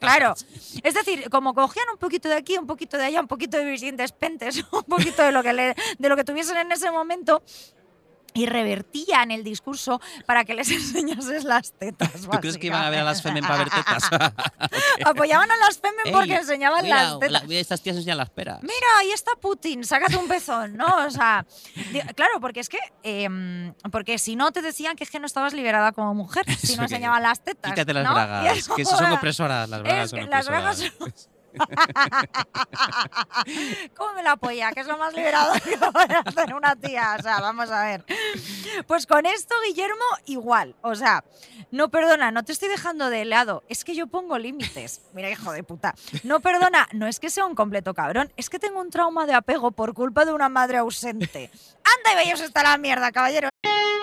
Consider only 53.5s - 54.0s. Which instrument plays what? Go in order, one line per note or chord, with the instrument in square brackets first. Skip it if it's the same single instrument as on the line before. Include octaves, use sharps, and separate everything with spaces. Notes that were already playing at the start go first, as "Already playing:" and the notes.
[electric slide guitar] G#4